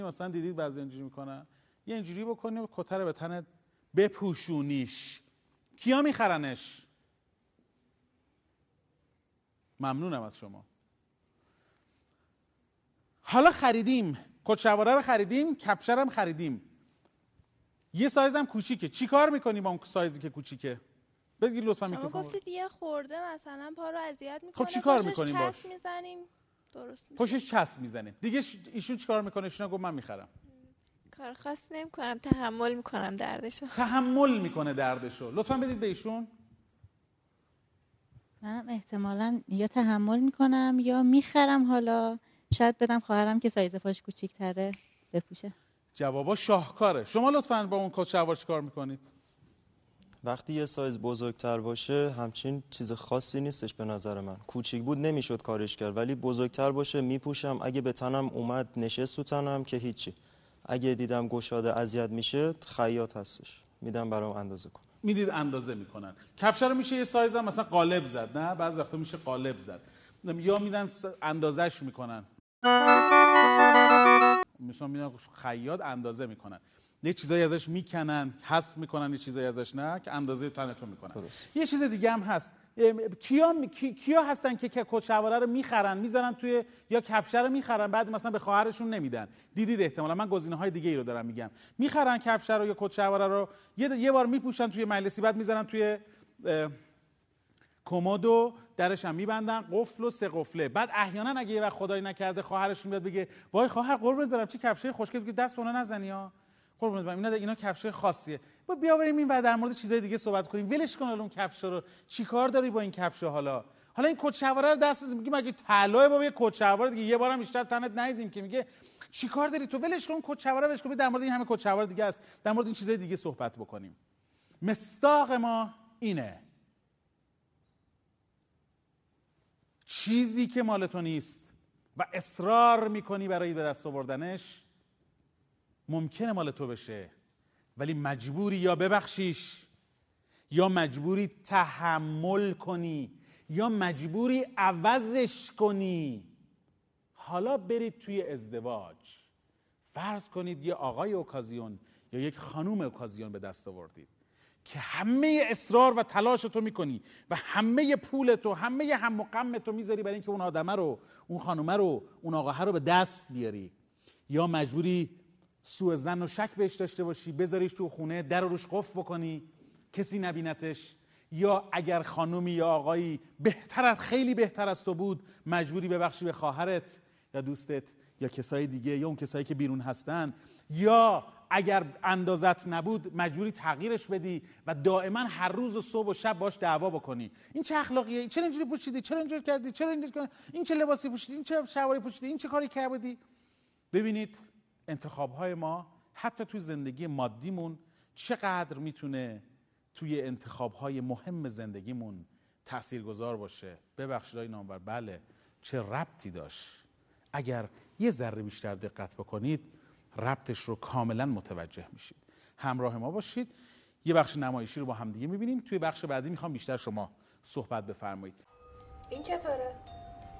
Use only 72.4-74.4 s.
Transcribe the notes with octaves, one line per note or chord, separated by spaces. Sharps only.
B3 F#6
D4
E6
F#4
D4 D6
F#4
B5
B3
D4 A5
B3 B5
B3 E6
F#4 D6
B3 E6